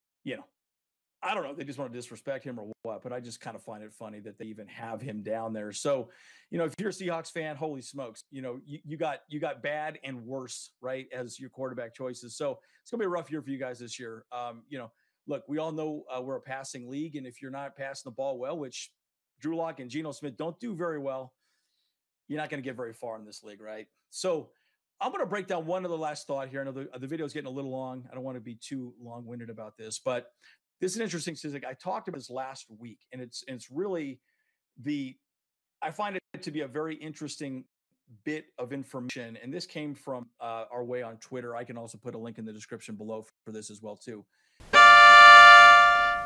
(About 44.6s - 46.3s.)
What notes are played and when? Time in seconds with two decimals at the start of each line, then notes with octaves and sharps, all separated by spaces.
44.73 D5 F5